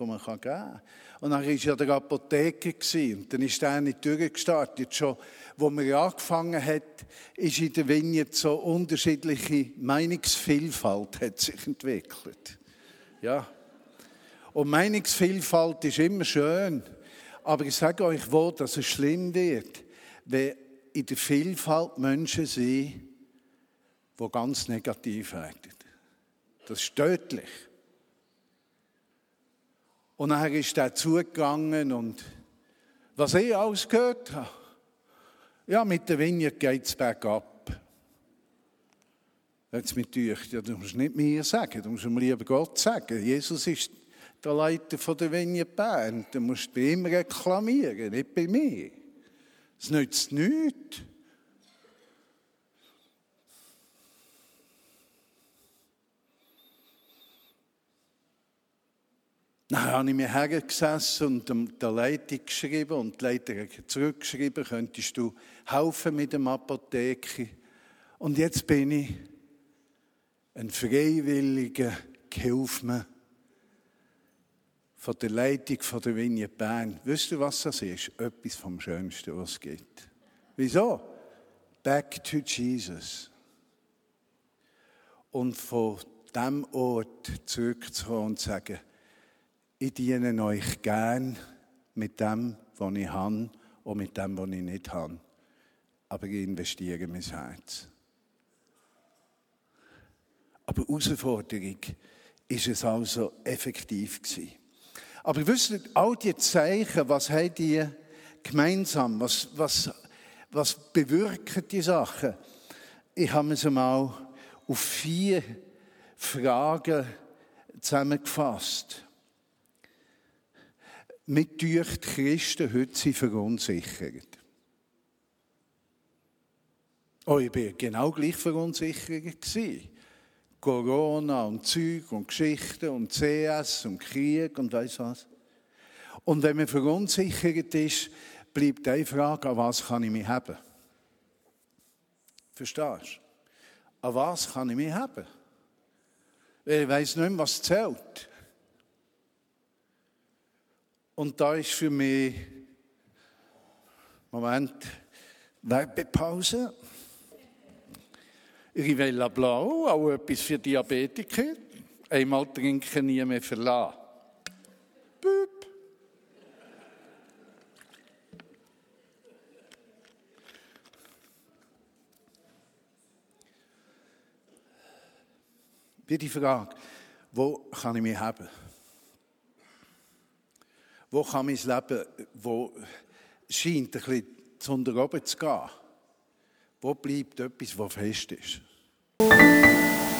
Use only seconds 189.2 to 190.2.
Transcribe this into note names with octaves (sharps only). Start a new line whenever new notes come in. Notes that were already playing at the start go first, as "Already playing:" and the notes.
Already playing: A3
A6
D4 B6
B6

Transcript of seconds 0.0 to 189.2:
die man geben kann. Und dann war ja der Apotheker und dann ist er nicht durchgestartet. Schon, wo man angefangen hat, ist in der Vineyard so unterschiedliche Meinungsvielfalt hat sich entwickelt. Ja. Und Meinungsvielfalt ist immer schön. Aber ich sage euch wo, dass es schlimm wird wenn in der Vielfalt Menschen sind, die ganz negativ werden. Das ist tödlich. Und dann ist er zugegangen und was ich alles gehört habe, ja, mit der Vineyard geht es bergab. Jetzt mit euch, ja, du musst nicht mir sagen, du musst mir lieber Gott sagen. Jesus ist der Leiter von der Vineyard Bern. Du musst bei ihm reklamieren, nicht bei mir. Es nützt nichts. Dann habe ich mir hergesessen und der Leitung geschrieben und die Leitung zurückgeschrieben, könntest du helfen mit dem Apotheke. Und jetzt bin ich ein freiwilliger Gehilfmann von der Leitung von der Vinie Bern. Wisst ihr, was das ist? Etwas vom Schönsten, was es gibt. Wieso? Back to Jesus. Und von diesem Ort zurückzukommen und zu sagen, ich diene euch gern mit dem, was ich habe und mit dem, was ich nicht habe. Aber ich investiere mein Herz. Aber die Herausforderung ist es also effektiv gewesen. Aber wisst ihr, all die Zeichen, was haben die gemeinsam? Was, was, was bewirken die Sachen? Ich habe es einmal auf vier Fragen zusammengefasst. Mit durch die Christen heute sind verunsichert. Oh, ich bin genau gleich verunsichert. Corona und Zeug und Geschichten und CS und Krieg und weiss was. Und wenn man verunsichert ist, bleibt eine Frage, an was kann ich mich haben? Verstehst du? An was kann ich mich haben? Ich weiss nicht mehr, was zählt. Und da ist für mich, Moment, Werbepause. Rivella Blau, auch etwas für Diabetiker. Einmal trinken, nie mehr verlassen. Büb. Wie die Frage, wo kann ich mich haben? Wo kann mein Leben, wo scheint ein bisschen zu oben zu gehen? Wo bleibt etwas, was fest ist?